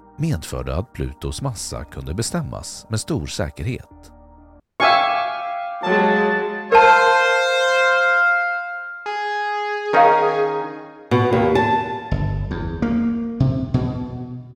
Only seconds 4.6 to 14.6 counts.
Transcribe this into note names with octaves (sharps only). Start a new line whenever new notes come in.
E5 F5 G5 G#5 C#6 D6
F#3 G#3 A5
A#4 C5 F5 A5
G#4
D#3 C#4 D#4 A#4 F5
B2
D#2
A5
G1
E2
A#3
C3
B2